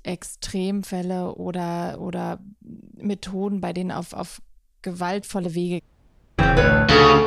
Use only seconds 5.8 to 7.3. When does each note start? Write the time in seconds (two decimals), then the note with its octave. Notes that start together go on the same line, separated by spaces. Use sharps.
6.39 E1 C#3 E3 C4 C#4
6.57 A1 D2 B4 C#5
6.89 D2 C#3 A3 A4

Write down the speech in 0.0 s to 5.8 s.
Extremfälle oder, oder Methoden, bei denen auf, auf gewaltvolle Wege